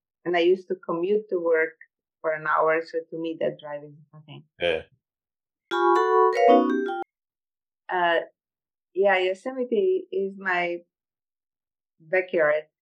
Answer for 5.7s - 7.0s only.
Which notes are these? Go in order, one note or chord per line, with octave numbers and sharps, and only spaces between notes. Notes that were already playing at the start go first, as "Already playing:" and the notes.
F4 G4 G#5 B5 C#6
F#4 A4 F#5 B5 C#6
A#4 B4 C#5 F5
B3 C#4 D#4 F#4
G4
F4 G5